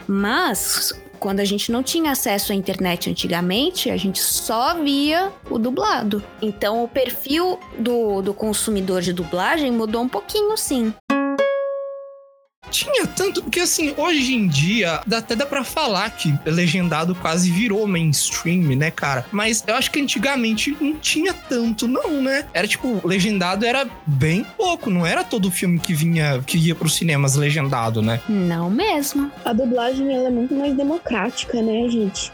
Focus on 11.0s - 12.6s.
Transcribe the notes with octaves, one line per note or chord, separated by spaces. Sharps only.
C#4
C#5